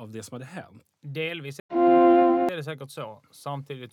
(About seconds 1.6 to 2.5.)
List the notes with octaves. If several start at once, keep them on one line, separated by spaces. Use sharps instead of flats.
C4 F4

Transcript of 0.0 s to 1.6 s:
av det som hade hänt? Delvis